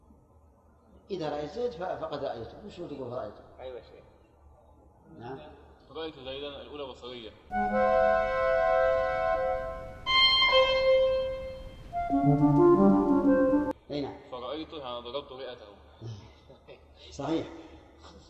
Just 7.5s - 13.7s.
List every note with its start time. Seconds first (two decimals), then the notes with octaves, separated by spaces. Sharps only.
7.52 G#3 F#5
7.72 C5 E5 F#5
10.07 C6
10.50 C5
11.93 F5
12.11 C#4
12.25 D3
12.39 D4
12.57 F4
12.77 G3
12.91 D4
13.09 C#4
13.26 C5
13.50 D4